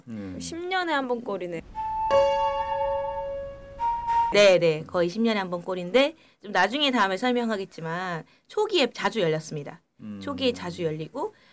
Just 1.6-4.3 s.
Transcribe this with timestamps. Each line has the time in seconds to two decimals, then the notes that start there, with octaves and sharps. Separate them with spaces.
1.75 A5
2.11 C#5
3.79 A#5
4.07 A#5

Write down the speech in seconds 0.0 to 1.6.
음. 10년에 한 번 꼴이네.